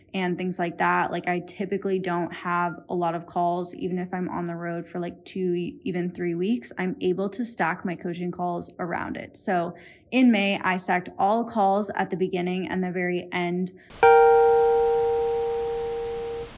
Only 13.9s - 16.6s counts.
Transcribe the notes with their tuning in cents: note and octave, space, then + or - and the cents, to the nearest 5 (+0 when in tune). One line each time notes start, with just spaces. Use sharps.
A#4 +0 G5 +0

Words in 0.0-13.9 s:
and things like that. Like I typically don't have a lot of calls, even if I'm on the road for like two, even three weeks, I'm able to stack my coaching calls around it. So in May, I stacked all calls at the beginning and the very end